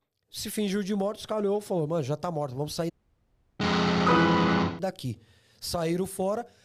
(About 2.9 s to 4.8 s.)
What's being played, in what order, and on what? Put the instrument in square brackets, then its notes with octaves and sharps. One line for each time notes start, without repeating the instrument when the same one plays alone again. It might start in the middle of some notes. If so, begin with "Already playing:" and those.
[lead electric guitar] F2 G#3
[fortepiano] E3 B4 D#6